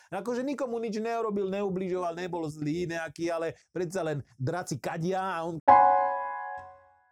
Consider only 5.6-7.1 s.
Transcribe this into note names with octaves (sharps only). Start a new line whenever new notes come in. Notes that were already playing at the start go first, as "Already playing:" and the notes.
C#5 F#5 G#5 B5 C6